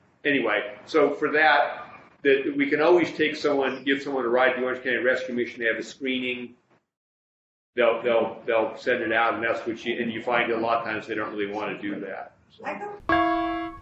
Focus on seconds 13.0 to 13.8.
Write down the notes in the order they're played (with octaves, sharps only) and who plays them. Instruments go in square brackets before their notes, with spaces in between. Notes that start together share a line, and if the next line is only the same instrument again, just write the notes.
[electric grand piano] E4 F5 [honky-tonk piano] C#6 G#6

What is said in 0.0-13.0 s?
anyway, so for that, that we can always take someone, give someone a ride to the Orange County Rescue Mission. They have a screening. They'll they'll they'll send it out, and that's what you and you find a lot of times they don't really want to do that. So. I hope